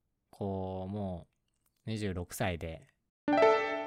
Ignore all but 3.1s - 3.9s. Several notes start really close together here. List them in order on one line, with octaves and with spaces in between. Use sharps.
D4 G5 E5 A4